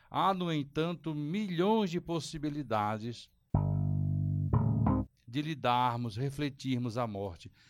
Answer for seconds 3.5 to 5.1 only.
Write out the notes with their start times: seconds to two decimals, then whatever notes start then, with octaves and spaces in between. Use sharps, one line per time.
3.54 G1
4.53 D#1 A2 C#3
4.89 C2 G#2 C3 C4